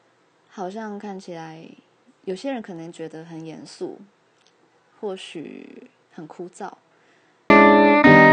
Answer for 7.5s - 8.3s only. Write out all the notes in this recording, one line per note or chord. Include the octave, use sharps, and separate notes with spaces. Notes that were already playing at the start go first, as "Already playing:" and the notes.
Already playing: G#3 C#4 D4 E4
D#3 G3 B3 D4 D#4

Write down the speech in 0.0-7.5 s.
好像看起来有些人可能觉得很严肃，或许很枯燥。